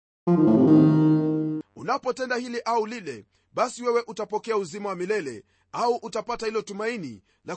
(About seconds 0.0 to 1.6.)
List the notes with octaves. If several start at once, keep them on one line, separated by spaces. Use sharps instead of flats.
F3
D#3
A2
C3
D#3